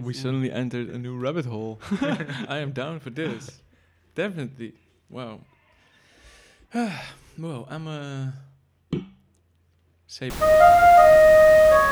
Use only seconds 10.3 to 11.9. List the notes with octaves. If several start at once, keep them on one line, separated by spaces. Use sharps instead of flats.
D#5
F5
F5
D#5
C#5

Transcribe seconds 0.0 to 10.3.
We yeah. suddenly entered a new rabbit hole. I am down for this. Definitely. Wow. well, I'm uh say